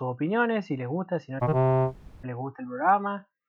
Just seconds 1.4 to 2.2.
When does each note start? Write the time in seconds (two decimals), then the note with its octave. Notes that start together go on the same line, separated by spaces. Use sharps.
1.42 B2
1.47 D#3
1.53 C3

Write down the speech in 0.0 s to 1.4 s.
opiniones, si les gusta, si no